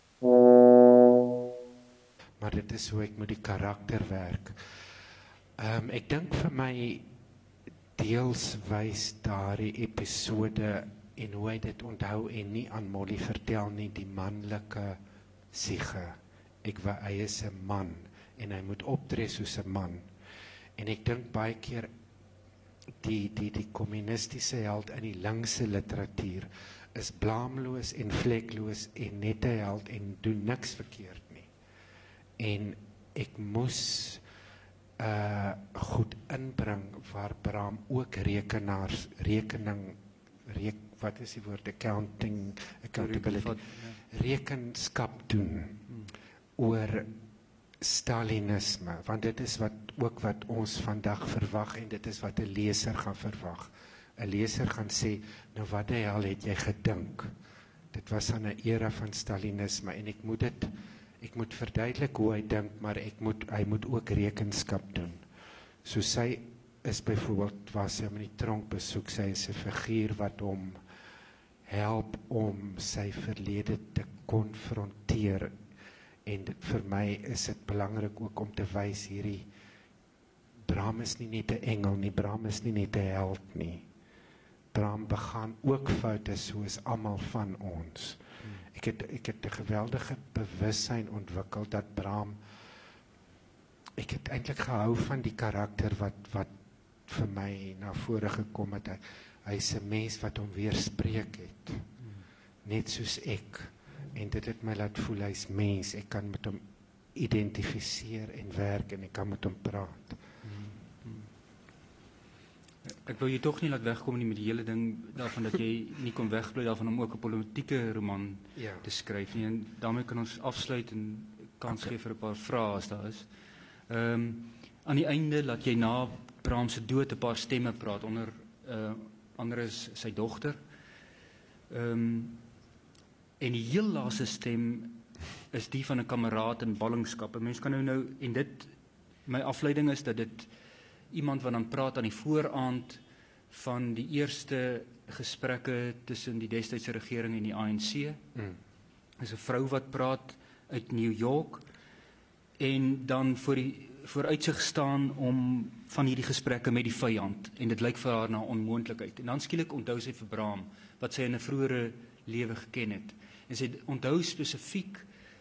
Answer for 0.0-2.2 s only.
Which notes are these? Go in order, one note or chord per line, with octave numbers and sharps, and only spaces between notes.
B2